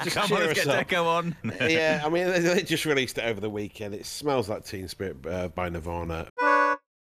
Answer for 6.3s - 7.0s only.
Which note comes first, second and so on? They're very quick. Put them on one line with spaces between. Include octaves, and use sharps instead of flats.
B4 D4 C#5